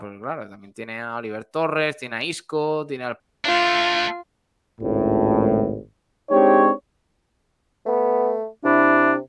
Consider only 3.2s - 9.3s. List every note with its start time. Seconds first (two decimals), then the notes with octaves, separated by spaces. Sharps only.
3.45 A3 D4 F4
4.81 G#1 C#2 A2
6.31 G#3 C4 D4 D#4 G4 C#5
7.86 A3 B3
8.65 C3 D4 E4